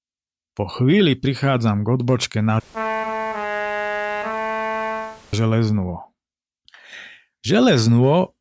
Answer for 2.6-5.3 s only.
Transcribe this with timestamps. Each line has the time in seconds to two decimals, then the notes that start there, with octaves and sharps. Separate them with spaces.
2.76 A3
3.05 A3
3.34 G#3
4.24 A3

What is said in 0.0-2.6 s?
Po chvíli prichádzam k odbočke na